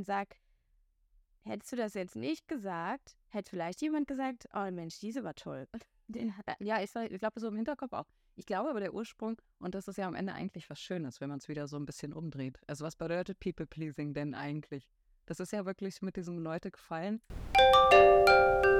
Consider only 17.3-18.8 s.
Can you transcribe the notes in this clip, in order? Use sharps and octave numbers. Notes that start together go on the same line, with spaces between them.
C5 G5
D6
G4 D5 F5
C5 G5 F6
G4 G6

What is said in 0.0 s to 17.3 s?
sagt, hättest du das jetzt nicht gesagt, hätte vielleicht jemand gesagt, oh Mensch, diese war toll. Ja, ich, ich glaube so im Hinterkopf auch. Ich glaube aber der Ursprung, und das ist ja am Ende eigentlich was Schönes, wenn man es wieder so ein bisschen umdreht. Also was bedeutet People-Pleasing denn eigentlich? Das ist ja wirklich mit diesem Leute gefallen.